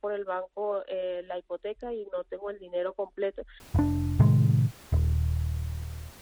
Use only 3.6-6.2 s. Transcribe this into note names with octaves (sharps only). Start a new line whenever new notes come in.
F1 D4
A2 C3 D#3 G#3
D#1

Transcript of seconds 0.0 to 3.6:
por el banco eh, la hipoteca y no tengo el dinero completo